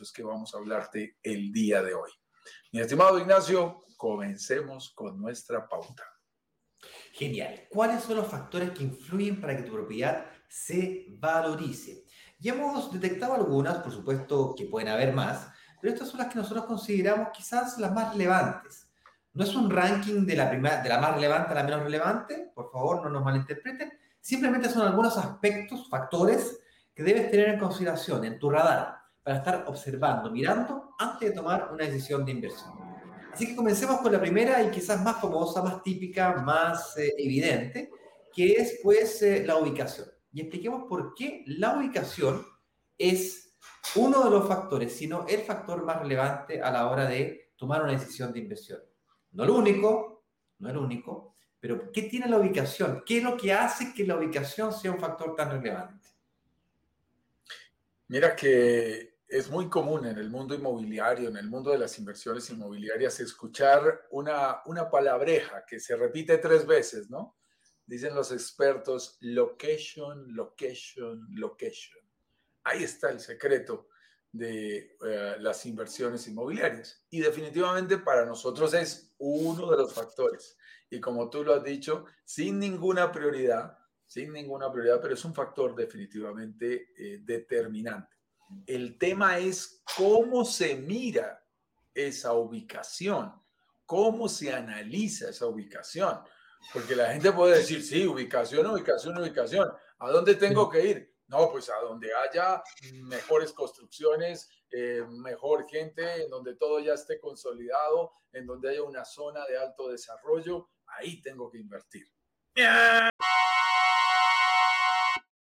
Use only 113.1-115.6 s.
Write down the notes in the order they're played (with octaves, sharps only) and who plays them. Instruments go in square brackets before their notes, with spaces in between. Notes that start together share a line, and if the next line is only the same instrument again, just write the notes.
[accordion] F#5 A#5 C6 C#6 E6 F#6